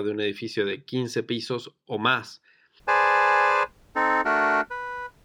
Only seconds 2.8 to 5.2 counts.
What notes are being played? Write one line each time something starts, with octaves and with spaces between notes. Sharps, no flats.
G#4 B4 C5 D5 G#5 A5
C4 D#4 A4
A3 D4 F#4 A#4
B4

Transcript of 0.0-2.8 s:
de un edificio de 15 pisos o más.